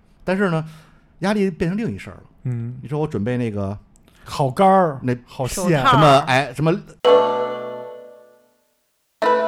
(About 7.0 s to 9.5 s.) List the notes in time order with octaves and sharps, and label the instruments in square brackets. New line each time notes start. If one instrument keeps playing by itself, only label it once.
[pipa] B2 A3 D4 [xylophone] B4
[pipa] A3 E4 B4 [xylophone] E5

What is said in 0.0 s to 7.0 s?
但是呢，压力变成另一事儿了。嗯，你说我准备那个好杆儿，那好线什么哎什么啊